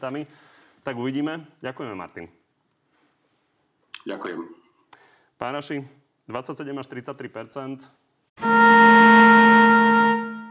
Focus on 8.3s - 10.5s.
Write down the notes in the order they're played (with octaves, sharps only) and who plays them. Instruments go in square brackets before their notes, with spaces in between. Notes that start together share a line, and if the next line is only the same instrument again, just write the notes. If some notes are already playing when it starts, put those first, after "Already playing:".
[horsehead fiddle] A3 A#4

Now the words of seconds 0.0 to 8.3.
Tak uvidíme. Ďakujeme, Martin. Ďakujem. Pánaši, 27 až 33